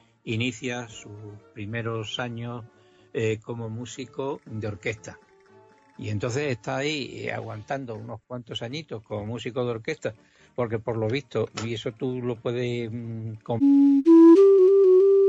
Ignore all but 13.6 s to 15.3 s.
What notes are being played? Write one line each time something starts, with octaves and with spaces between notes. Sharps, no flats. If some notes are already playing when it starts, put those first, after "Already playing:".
Already playing: C#4
E4
G4
F#4
G4
F#4
G4